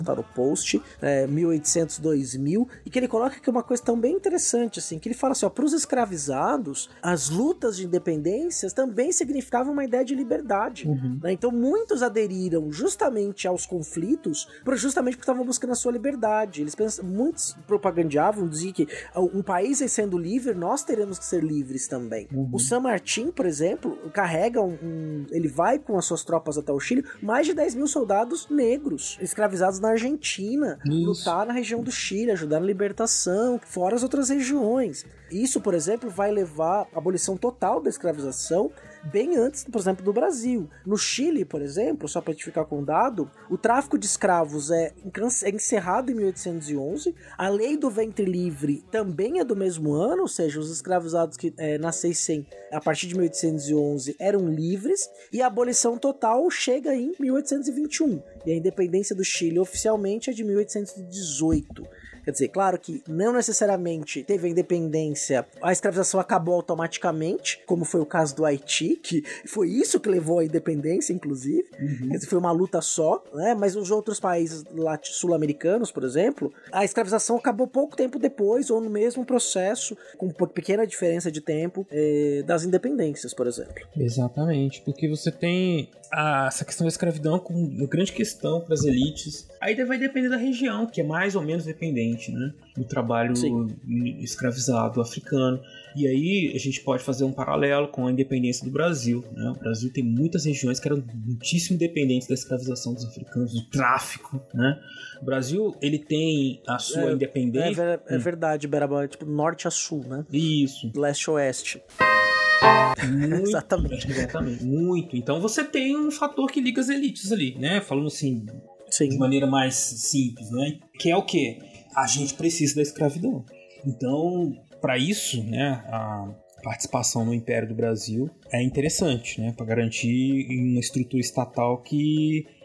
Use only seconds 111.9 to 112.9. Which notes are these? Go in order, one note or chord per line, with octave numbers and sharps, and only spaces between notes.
C5 D#5
C3 A3 C5